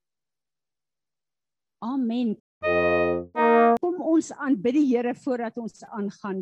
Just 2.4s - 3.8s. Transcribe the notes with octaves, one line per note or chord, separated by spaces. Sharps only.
F2 D#5
A#3 D#4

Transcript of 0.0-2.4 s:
Amen.